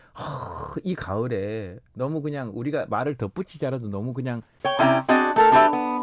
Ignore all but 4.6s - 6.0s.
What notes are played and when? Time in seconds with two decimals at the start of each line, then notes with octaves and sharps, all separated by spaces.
4.64 C#5 G5
4.79 C3 C#4 E4 D5 G5 A#5
5.08 C4 D4 F#4 G#4 D5 D#5
5.36 A3 A4 A#4
5.51 G3 D4 F#4 G4 B4 E5
5.73 B3